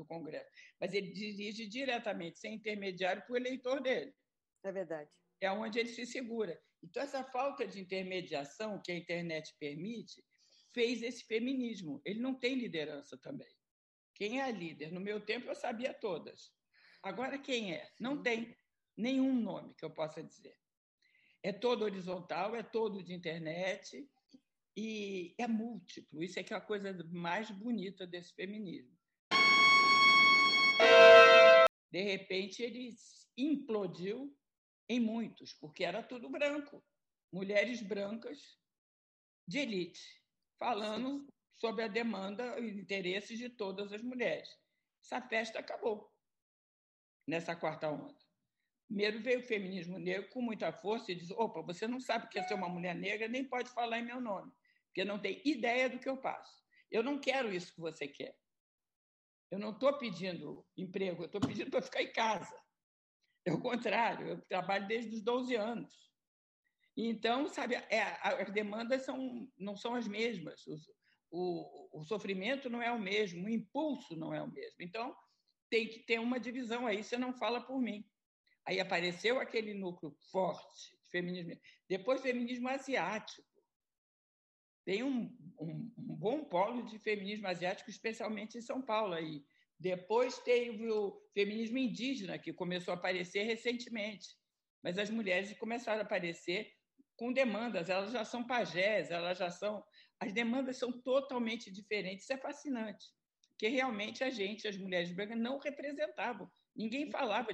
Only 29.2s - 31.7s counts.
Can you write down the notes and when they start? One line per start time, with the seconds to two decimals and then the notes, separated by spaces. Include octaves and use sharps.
29.32 C#6
30.80 A#4 C5 E5